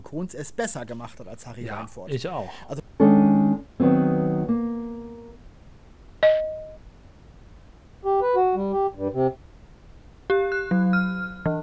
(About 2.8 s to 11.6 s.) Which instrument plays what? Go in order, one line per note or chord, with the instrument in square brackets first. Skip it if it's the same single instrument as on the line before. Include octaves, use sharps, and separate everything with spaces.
[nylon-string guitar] D#3 G#3 C#4 D4 A4
D#3 F#3 B3 C4
A#3
[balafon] D#5
[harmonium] G4
B4
F#4
G3
G4
G2
C3
[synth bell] G4
F#6
F#3
F6
E3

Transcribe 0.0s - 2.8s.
Kohns es besser gemacht hat als Harry ja, Reinfort. Ich auch. Also